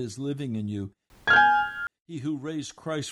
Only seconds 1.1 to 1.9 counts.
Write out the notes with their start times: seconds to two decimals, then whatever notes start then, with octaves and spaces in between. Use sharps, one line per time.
1.27 G#6
1.30 F6
1.33 G6
1.36 G#5